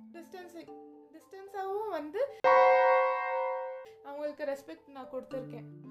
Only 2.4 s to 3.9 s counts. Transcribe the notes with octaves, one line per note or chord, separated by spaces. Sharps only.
C5 F#5 A#5 B5 C#6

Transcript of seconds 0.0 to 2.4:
டிஸ்டன்ஸிங் டிஸ்டன்ஸாகவும் வந்து